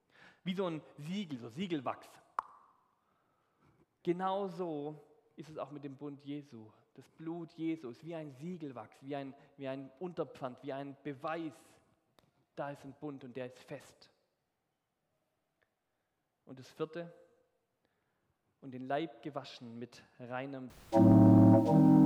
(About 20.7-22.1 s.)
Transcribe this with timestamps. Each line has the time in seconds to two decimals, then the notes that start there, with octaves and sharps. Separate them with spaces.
20.94 A2 F#3 A3 C4 D#4
21.67 D#3 G3 C4 D#4